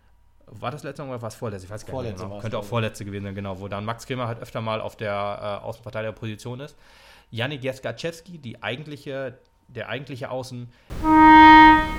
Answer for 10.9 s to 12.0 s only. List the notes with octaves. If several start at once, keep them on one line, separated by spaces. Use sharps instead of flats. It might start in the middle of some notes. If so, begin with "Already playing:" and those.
D#4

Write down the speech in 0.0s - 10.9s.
war das letzte Saison oder war es vorletzte? Ich weiß gar nicht Vorletzte mehr genau. Könnte auch vorletzte gewesen sein, genau. Wo dann Max Kremer halt öfter mal auf der äh, Außenverteidigerposition ist. Janik Jeskaczewski, die eigentliche, der eigentliche Außen,